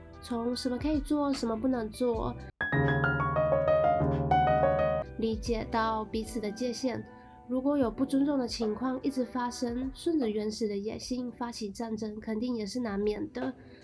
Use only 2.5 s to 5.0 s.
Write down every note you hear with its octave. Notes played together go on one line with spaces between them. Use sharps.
G#6
D#2 C#3 A#6
G#6
F6
C#6
D#5
C#5
D#5
F5
D#2 C#3
F#5
D#5
C#5
D#5